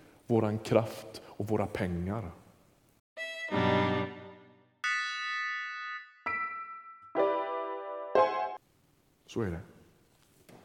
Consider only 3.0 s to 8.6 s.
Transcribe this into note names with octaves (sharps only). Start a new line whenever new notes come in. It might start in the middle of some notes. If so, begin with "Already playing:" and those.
E5
G2 B2 F#3 G3 D4 D#4
D#6 F#6 A6 B6 C#7 E7
E6 B6 D7
E4 G4 B4 D5
C5 E5 F#5 G#5 C6